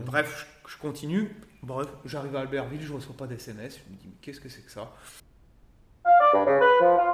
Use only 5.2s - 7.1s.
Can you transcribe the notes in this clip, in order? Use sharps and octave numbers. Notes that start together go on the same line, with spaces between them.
F5
D5
G2
C#3
B4
F3
F4